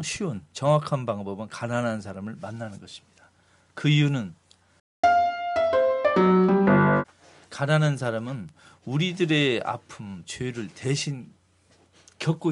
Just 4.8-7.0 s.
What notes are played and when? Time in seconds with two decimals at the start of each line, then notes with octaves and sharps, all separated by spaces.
5.03 F5
5.56 E5
5.73 C5
6.05 D5
6.16 F#3
6.48 G3
6.67 G1